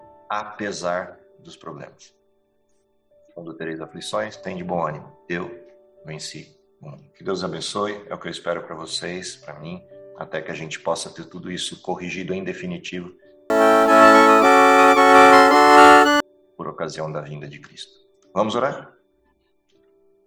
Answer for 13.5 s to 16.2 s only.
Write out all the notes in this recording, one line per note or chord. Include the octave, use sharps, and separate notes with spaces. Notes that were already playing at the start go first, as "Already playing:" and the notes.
Already playing: A3 C#4 E4 A4
G5
A3 C#4 E4 A4 G#5
A5
C#6
D#6
C#4 F#4 A4 D6
D#6
D6
C#4 F#4 A4 C#6
D6
C6
D4 F#4 A4 C6
F6
D4 F#6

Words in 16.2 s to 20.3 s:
por ocasião da vinda de Cristo. Vamos orar?